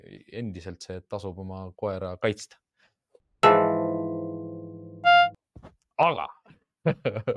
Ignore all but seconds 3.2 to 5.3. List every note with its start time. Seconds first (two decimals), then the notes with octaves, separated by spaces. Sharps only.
3.43 G#2 E3 F3 G#4 A5 E6
5.05 F5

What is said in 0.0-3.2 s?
endiselt see tasub oma koera kaitsta.